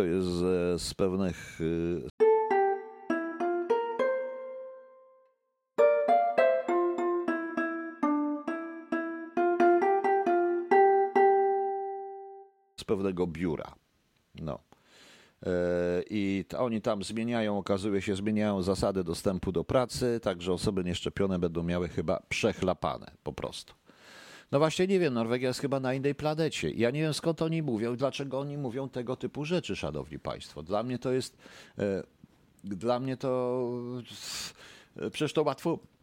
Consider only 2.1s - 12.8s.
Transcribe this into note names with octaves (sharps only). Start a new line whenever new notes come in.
A4
G4
E4
F4
A#4
C5
A#4 D5
D5 F5
C5 E5
F4
F4
E4
E4
D4
E4
E4
F4
F4
G4
G4
F4
G4
G4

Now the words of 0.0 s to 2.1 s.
jest z, pewnych, y,